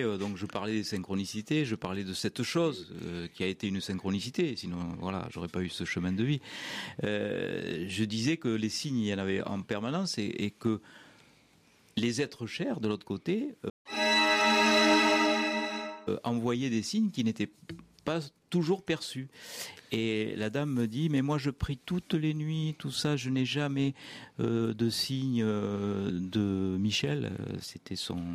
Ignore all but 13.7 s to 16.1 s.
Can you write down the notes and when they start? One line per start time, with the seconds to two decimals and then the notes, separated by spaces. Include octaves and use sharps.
13.91 A3 D#4 G#4 E6 B6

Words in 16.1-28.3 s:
envoyaient des signes qui n'étaient pas toujours perçu. Et la dame me dit, mais moi je prie toutes les nuits, tout ça, je n'ai jamais euh, de signe euh, de Michel, euh, c'était son